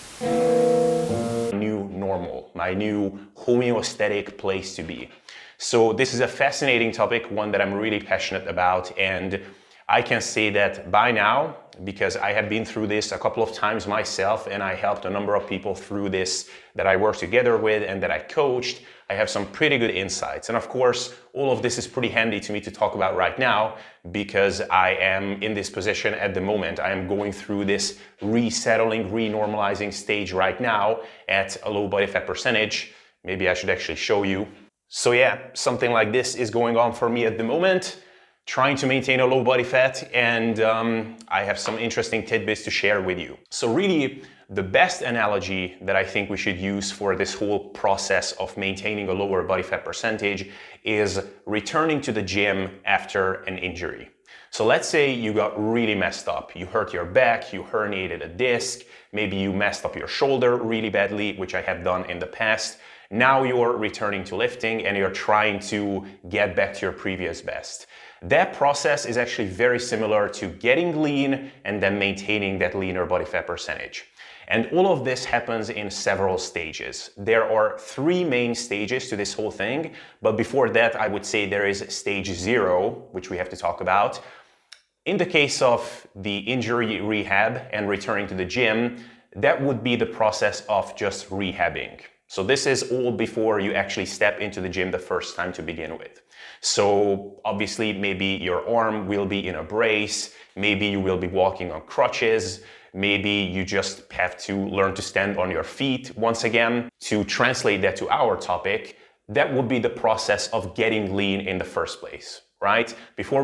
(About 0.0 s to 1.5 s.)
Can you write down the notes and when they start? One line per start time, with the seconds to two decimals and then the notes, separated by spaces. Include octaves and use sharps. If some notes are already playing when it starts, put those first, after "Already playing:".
0.21 E3 A#3 B3
1.09 A#2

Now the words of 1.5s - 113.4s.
new normal, my new homeostatic place to be? So this is a fascinating topic, one that I'm really passionate about. And I can say that by now, because I have been through this a couple of times myself and I helped a number of people through this that I worked together with and that I coached, I have some pretty good insights. And of course, all of this is pretty handy to me to talk about right now because I am in this position at the moment. I am going through this resettling, renormalizing stage right now at a low body fat percentage. Maybe I should actually show you so yeah, something like this is going on for me at the moment, trying to maintain a low body fat, and um, I have some interesting tidbits to share with you. So really, the best analogy that I think we should use for this whole process of maintaining a lower body fat percentage is returning to the gym after an injury. So let's say you got really messed up. You hurt your back, you herniated a disc, maybe you messed up your shoulder really badly, which I have done in the past. Now you're returning to lifting and you're trying to get back to your previous best. That process is actually very similar to getting lean and then maintaining that leaner body fat percentage. And all of this happens in several stages. There are three main stages to this whole thing, but before that, I would say there is stage zero, which we have to talk about. In the case of the injury rehab and returning to the gym, that would be the process of just rehabbing. So this is all before you actually step into the gym the first time to begin with. So obviously maybe your arm will be in a brace, maybe you will be walking on crutches, maybe you just have to learn to stand on your feet once again. To translate that to our topic, that would be the process of getting lean in the first place, right? Before